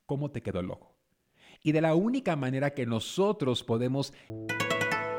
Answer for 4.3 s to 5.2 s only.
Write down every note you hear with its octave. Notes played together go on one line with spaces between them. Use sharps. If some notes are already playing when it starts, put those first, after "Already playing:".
Already playing: A2
B4
C#5
E5
B4
A4